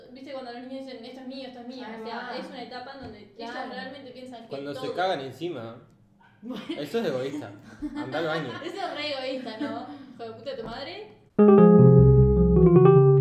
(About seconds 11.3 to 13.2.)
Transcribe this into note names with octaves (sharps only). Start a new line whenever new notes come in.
G#3 G#4
G4
F3 G#4
C3
C2
C2
F3
E3 F#4
F4
C#3 F#4
G4
C#3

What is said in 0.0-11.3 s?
¿Viste cuando los niños dicen esto es mío, esto es mío? O sea, es una etapa en donde Claro. ellos realmente piensan que Cuando todo... se cagan encima, eso es egoísta. Anda al baño. Eso es re egoísta, ¿no? Hijo de puta, tu madre